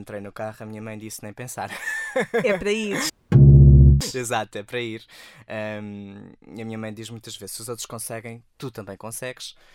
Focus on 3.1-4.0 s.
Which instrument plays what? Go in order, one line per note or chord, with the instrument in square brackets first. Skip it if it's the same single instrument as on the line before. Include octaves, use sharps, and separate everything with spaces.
[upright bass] C#2 B2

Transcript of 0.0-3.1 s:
entrei no carro, a minha mãe disse nem pensar. É para ir.